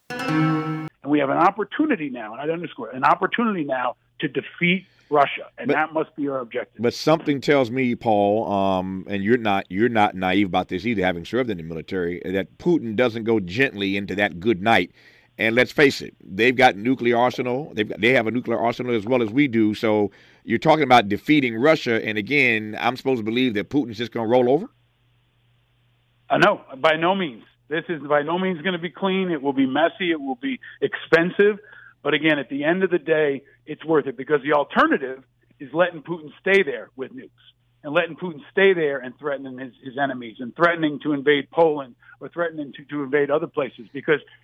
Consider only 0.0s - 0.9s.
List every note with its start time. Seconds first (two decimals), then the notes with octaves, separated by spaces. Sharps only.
0.10 B3
0.19 C4
0.28 D#3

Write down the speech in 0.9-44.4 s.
And we have an opportunity now, and I underscore an opportunity now to defeat Russia, and but, that must be our objective. But something tells me, Paul, um, and you're not you're not naive about this either, having served in the military, that Putin doesn't go gently into that good night. And let's face it, they've got nuclear arsenal. They've got, they have a nuclear arsenal as well as we do. So you're talking about defeating Russia, and again, I'm supposed to believe that Putin's just going to roll over. Uh, no, by no means. This is by no means going to be clean. It will be messy. It will be expensive. But again, at the end of the day, it's worth it because the alternative is letting Putin stay there with nukes and letting Putin stay there and threatening his, his enemies and threatening to invade Poland or threatening to, to invade other places because